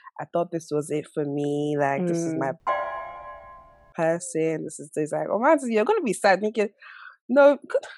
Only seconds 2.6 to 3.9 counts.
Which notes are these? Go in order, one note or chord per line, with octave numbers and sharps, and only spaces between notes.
D5 E5 F5 G5 G#5 C6